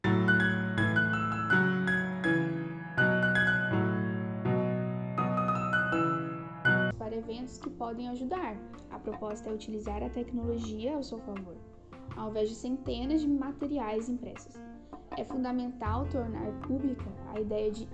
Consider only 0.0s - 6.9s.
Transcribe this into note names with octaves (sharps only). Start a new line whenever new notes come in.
A2 F#3 A6
F#6
G#6
A2 E3 G#6
F#6
E6
E6
C#3 F#3 F#6
G#6
C#3 E3 G#6
B2 F#3 F#6
F#6
G#6
F#6
A2 F#3
B2 F#3
B2 F#3 D#6
D#6
D#6
E6
F#6
C#3 E3 E6
B2 F#3 F#6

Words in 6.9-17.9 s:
para eventos que podem ajudar. A proposta é utilizar a tecnologia ao seu favor, ao invés de centenas de materiais impressos. É fundamental tornar pública a ideia de